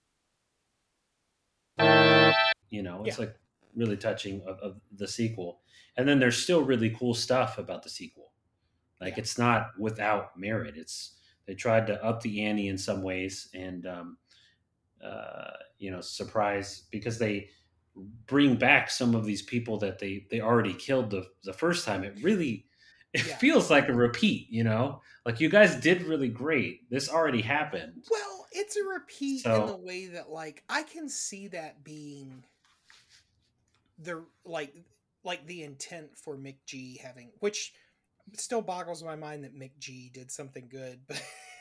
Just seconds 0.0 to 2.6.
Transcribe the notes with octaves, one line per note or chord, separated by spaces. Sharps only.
A2 D#3 E5 G5 A5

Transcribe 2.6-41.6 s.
You know, it's yeah. like really touching of, of, the sequel, and then there's still really cool stuff about the sequel. Like yeah. it's not without merit. It's they tried to up the ante in some ways, and um, uh, you know surprise because they bring back some of these people that they they already killed the the first time. It really it yeah. feels like a repeat. You know, like you guys did really great. This already happened. Well, it's a repeat so, in the way that like I can see that being the like like the intent for McG having which still boggles my mind that McG did something good, but